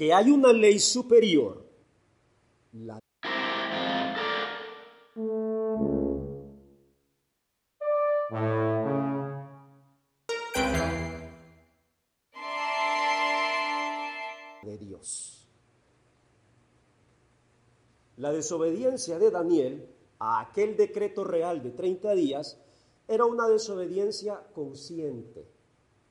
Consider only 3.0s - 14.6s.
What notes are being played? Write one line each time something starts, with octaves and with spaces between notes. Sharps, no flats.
E4 G4 A#4 C5
F2 G#2 F4
A4 A#4 D5
A3
C#2
D5
A2
C#3
A#4
C#2 C4 B4 G5 G6 D7
E2 E3 C7
D4 A#4 D5 E5 A5 C6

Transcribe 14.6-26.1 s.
de Dios. La desobediencia de Daniel a aquel decreto real de 30 días era una desobediencia consciente.